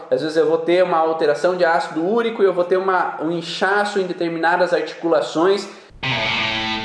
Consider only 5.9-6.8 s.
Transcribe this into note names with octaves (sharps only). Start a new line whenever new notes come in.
C3
A#2
A2
A#2
A2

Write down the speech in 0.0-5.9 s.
às vezes eu vou ter uma alteração de ácido úrico e eu vou ter uma, um inchaço em determinadas articulações,